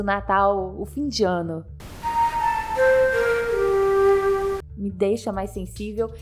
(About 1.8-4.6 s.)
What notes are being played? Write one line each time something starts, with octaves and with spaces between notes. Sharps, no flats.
A#5
A5
C5
A#4
A4
G4